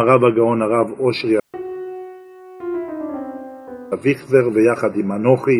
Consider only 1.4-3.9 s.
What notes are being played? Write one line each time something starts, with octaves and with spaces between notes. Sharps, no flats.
F#4
F4
E4
D#4
D4
C#4
C4
B3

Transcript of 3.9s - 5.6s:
אביכזר ויחד עם אנוכי,